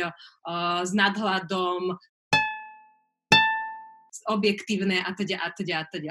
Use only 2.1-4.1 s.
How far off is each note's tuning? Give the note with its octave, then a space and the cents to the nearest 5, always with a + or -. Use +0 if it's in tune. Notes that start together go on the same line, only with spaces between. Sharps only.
A5 -30
A5 +10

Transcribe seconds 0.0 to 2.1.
uh, s nadhľadom,